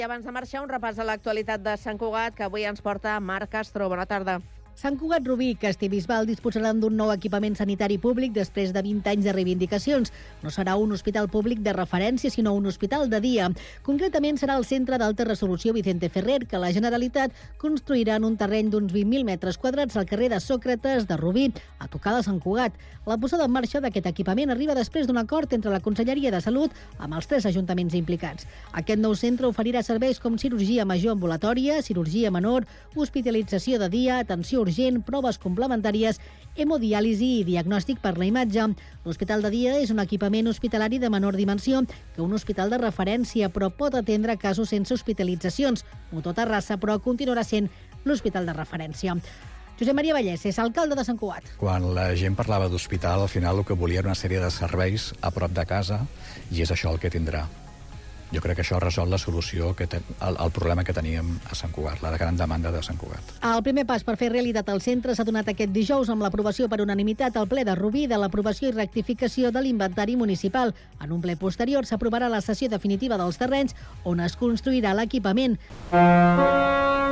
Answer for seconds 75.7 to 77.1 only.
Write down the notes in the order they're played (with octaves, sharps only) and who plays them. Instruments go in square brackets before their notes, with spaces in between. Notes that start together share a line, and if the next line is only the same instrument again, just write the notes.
[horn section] F3
C#4